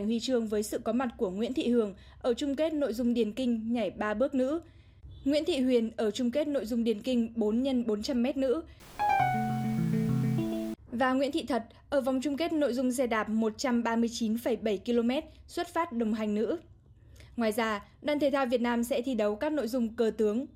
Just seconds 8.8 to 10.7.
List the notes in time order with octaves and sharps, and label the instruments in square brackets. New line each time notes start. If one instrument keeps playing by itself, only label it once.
[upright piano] G#5
G5
[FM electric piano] C3 [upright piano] F#5
[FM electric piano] A3
C3
A3
E3
A3
C3
A3
E4
E4